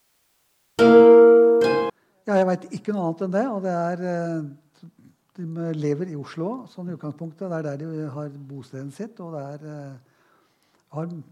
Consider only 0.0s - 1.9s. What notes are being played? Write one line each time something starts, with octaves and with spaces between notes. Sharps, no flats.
A#3 E4 F5
C5 G#5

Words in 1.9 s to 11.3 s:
Ja, Jeg veit ikke noe annet enn det. og det er eh, De lever i Oslo sånn i utgangspunktet. Det er der de har bostedet sitt. Og det er, har,